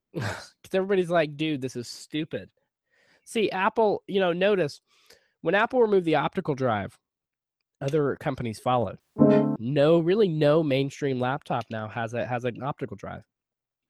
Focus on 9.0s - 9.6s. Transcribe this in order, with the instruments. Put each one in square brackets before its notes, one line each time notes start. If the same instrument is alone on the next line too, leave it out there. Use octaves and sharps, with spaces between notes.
[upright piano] D3 A3 C4 [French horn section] G#3